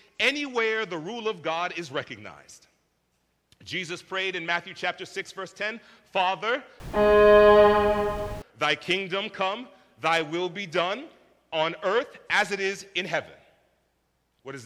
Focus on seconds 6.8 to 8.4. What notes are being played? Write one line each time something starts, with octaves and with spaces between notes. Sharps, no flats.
G#3 D#5